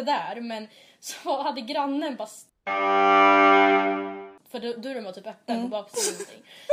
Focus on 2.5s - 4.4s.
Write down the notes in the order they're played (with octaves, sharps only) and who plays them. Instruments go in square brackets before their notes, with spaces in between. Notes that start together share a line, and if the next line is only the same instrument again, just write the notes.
[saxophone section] G2 G3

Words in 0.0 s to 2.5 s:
där men så hade grannen bara,